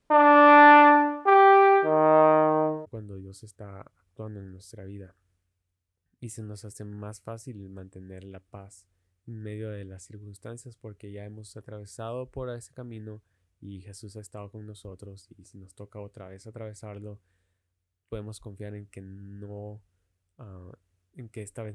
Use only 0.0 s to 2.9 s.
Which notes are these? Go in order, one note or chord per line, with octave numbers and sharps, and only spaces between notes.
D4
G4
D#3